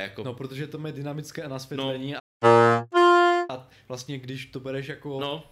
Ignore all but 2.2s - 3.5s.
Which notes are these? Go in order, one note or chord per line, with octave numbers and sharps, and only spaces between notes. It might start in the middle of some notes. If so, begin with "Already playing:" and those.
A#2
F4